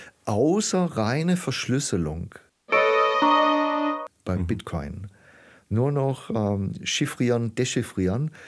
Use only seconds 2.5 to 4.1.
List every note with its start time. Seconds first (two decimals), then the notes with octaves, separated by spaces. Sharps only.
2.72 A4 B4 C#5 D#5 D7
3.22 D4 A#5 C#6 D#6